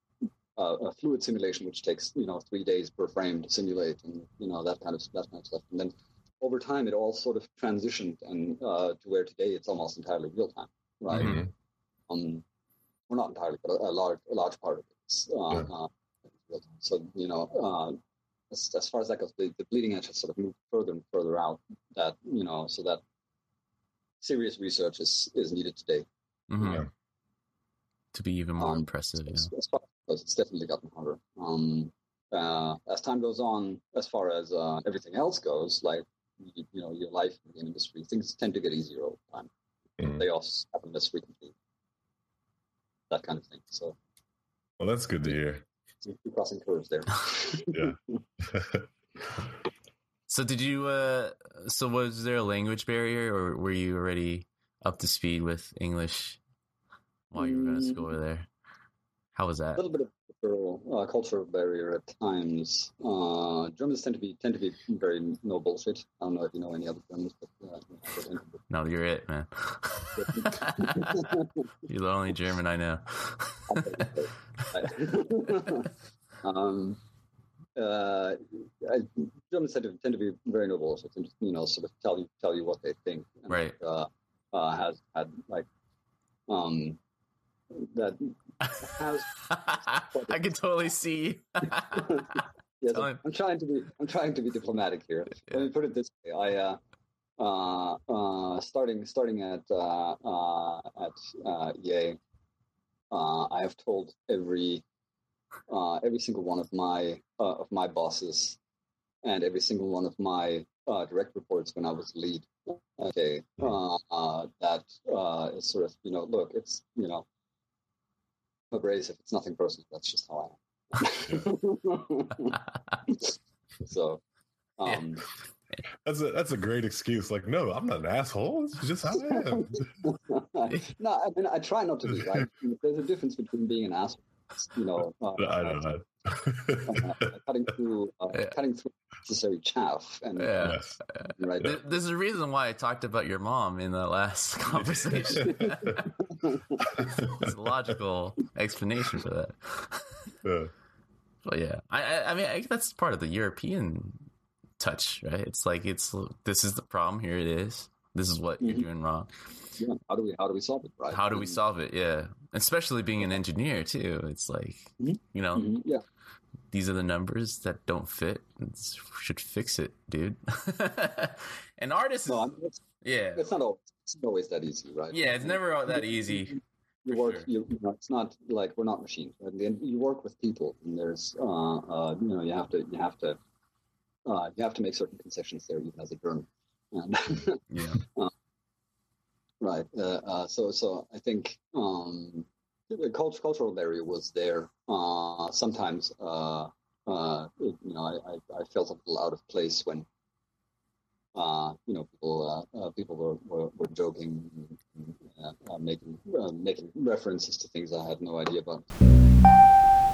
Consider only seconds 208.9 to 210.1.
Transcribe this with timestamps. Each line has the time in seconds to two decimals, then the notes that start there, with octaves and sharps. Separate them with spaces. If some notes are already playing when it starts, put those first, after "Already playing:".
209.01 B1
209.45 G5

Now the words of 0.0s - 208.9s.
uh, a fluid simulation which takes you know three days per frame to simulate and you know that kind of that kind of stuff and then over time it all sort of transitioned and uh, to where today it's almost entirely real time right mm-hmm. um well not entirely but a, large a large part of it uh, yeah. Uh, real time so you know as, as far as that goes, the, the bleeding edge has sort of moved further and further out. That you know, so that serious research is is needed today. Mm-hmm. Yeah. To be even more um, impressive, as, yeah. As far as it's definitely gotten harder. Um, uh, as time goes on, as far as uh, everything else goes, like you, you, know, your life in the industry, things tend to get easier over time. Mm-hmm. They also happen less frequently. That kind of thing. So, well, that's good to hear some crossing curves there. yeah. so did you? Uh, so was there a language barrier, or were you already up to speed with English while you were going to school over there? How was that? A little bit of cultural, uh, cultural barrier at times. Uh, Germans tend to be tend to be very no bullshit. I don't know if you know any other Germans, but uh, no, you're it, man. you're the only German I know. um, uh, Germans tend to, tend to be very no bullshit and you know sort of tell you tell you what they think. And, right. Uh, uh, has had like um that has I can totally see Yes, I'm, I'm trying to be. I'm trying to be diplomatic here. Yeah. Let me put it this way. I uh, uh, uh, starting starting at uh, uh, at uh, EA, uh, I have told every uh, every single one of my uh, of my bosses and every single one of my uh, direct reports when I was lead. Okay, uh, uh, that uh, is sort of you know, look, it's you know, abrasive. It's nothing personal. That's just how I am. so, um, yeah. That's a that's a great excuse. Like, no, I'm not an asshole. It's just how I am. no, I mean, I try not to be. Right? There's a difference between being an asshole you know, uh, I don't know. uh, cutting through, uh, yeah. cutting through necessary chaff, and yeah. right. There's a reason why I talked about your mom in the last conversation. it's a logical explanation for that. Yeah. But yeah, I, I mean, I, that's part of the European touch, right? It's like it's this is the problem. Here it is. This is what mm-hmm. you're doing wrong yeah, how do we how do we solve it? Right? How do we solve it? Yeah, especially being an engineer too. It's like mm-hmm. you know, mm-hmm. yeah. These are the numbers that don't fit. It's, should fix it, dude. and artists, no, I mean, it's, yeah, it's not always, it's not always that easy, right? Yeah, it's never that easy. You work, sure. you, you, know, it's not like we're not machines. Right? You work with people, and there's, uh, uh, you know, you have to, you have to, uh, you have to make certain concessions there, even as a journalist. And, yeah. Uh, Right. Uh, uh, so, so I think um, the cult- cultural barrier was there. Uh, sometimes, uh, uh, it, you know, I, I, I, felt a little out of place when, uh, you know, people people were, were, were joking, and, making making references to things I had no idea about.